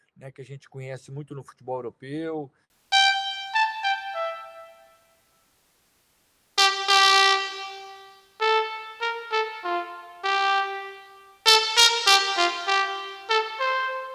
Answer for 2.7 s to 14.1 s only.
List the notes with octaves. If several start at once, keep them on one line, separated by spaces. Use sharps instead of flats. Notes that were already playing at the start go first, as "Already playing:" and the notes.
G5
A5
G5
E5
G4
G4
A4
A#4
A4
F4
G4
A4
A#4
G4
F4
G4
A4
C5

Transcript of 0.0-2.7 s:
né, que a gente conhece muito no futebol europeu,